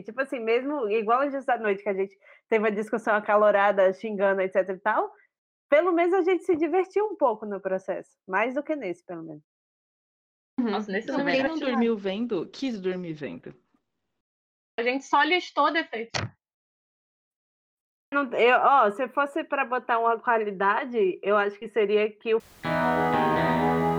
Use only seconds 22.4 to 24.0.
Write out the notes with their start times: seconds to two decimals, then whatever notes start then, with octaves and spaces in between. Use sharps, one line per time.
22.65 E2 E3 D#4
22.82 B3
22.97 G#4
23.13 D#2 D#3 D#4
23.30 D#4
23.36 E2 E3
23.45 B3
23.61 G#4
23.77 G#4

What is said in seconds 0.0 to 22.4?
Tipo assim, mesmo igual a gente da noite, que a gente teve uma discussão acalorada, xingando, etc e tal, pelo menos a gente se divertiu um pouco no processo. Mais do que nesse, pelo menos. nossa, nesse Então, não quem dormiu vendo, quis dormir vendo. A gente só listou defeitos. Não- eu- ó, se fosse para botar uma qualidade, eu acho que seria que o